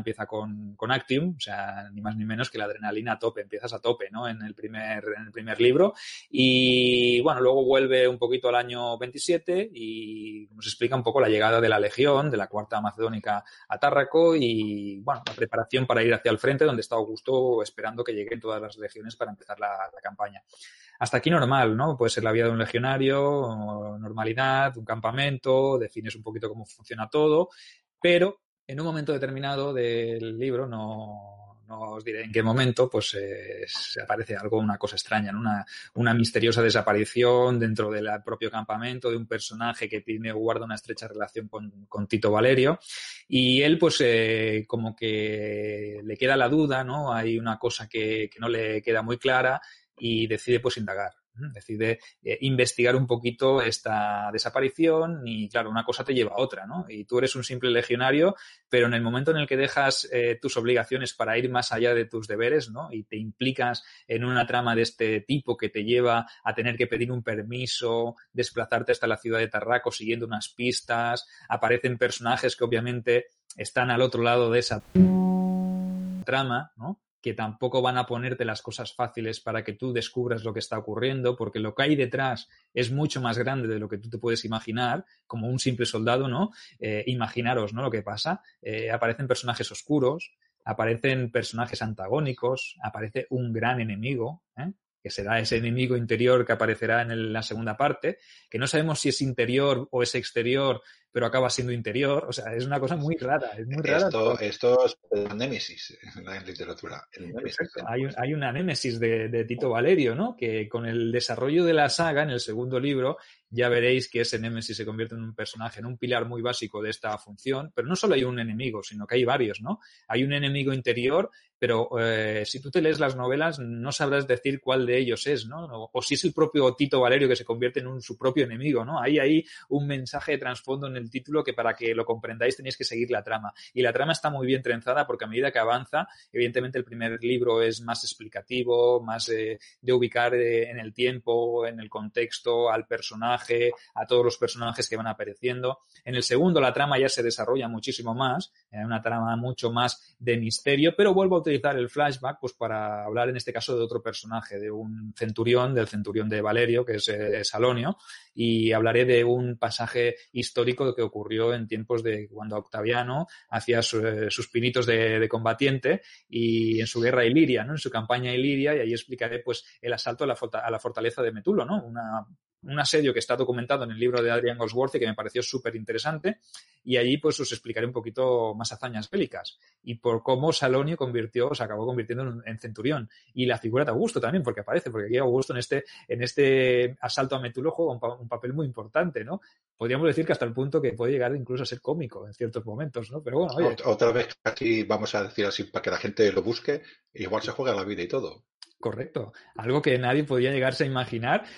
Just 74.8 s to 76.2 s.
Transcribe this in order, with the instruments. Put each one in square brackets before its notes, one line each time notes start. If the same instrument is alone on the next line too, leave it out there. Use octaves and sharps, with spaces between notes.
[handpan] F#3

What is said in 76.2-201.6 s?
trama, ¿no? Que tampoco van a ponerte las cosas fáciles para que tú descubras lo que está ocurriendo, porque lo que hay detrás es mucho más grande de lo que tú te puedes imaginar, como un simple soldado, ¿no? Eh, imaginaros, ¿no? Lo que pasa. Eh, aparecen personajes oscuros, aparecen personajes antagónicos, aparece un gran enemigo, ¿eh? que será ese enemigo interior que aparecerá en la segunda parte, que no sabemos si es interior o es exterior, pero acaba siendo interior. O sea, es una cosa muy rara. Es muy rara. Esto, esto es la némesis en la literatura. Némesis, hay, hay, una némesis de, de, Tito Valerio, ¿no? Que con el desarrollo de la saga, en el segundo libro, ya veréis que ese némesis se convierte en un personaje, en un pilar muy básico de esta función. Pero no solo hay un enemigo, sino que hay varios, ¿no? Hay un enemigo interior, pero eh, si tú te lees las novelas no sabrás decir cuál de ellos es, ¿no? O, o, si es el propio Tito Valerio que se convierte en un, su propio enemigo, ¿no? Hay ahí un mensaje de trasfondo en el título que para que lo comprendáis tenéis que seguir la trama. Y la trama está muy bien trenzada porque a medida que avanza, evidentemente el primer libro es más explicativo, más eh, de ubicar eh, en el tiempo, en el contexto, al personaje, a todos los personajes que van apareciendo. En el segundo la trama ya se desarrolla muchísimo más, eh, una trama mucho más de misterio, pero vuelvo a utilizar el flashback pues para hablar en este caso de otro personaje, de un centurión, del centurión de Valerio, que es eh, Salonio, y hablaré de un pasaje histórico que ocurrió en tiempos de cuando Octaviano hacía eh, sus pinitos de, combatiente y en su guerra Iliria, ¿no? En su campaña Iliria, y ahí explicaré pues el asalto a la, a la fortaleza de Metulo, ¿no? Una un asedio que está documentado en el libro de Adrian Goldsworthy que me pareció súper interesante y allí pues os explicaré un poquito más hazañas bélicas y por cómo Salonio convirtió, se acabó convirtiendo en, en, centurión y la figura de Augusto también porque aparece, porque aquí Augusto en este, en este asalto a Metulo juega un, papel muy importante, ¿no? Podríamos decir que hasta el punto que puede llegar incluso a ser cómico en ciertos momentos, ¿no? Pero bueno, oye. Otra vez casi vamos a decir así para que la gente lo busque, igual se juega la vida y todo. Correcto. Algo que nadie podía llegarse a imaginar,